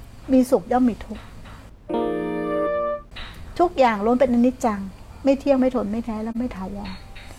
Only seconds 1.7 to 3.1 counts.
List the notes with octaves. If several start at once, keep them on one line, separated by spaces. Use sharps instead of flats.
F3 A#3 D#4 G#4 D5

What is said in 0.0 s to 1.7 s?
มีสุขย่อมมีทุกข์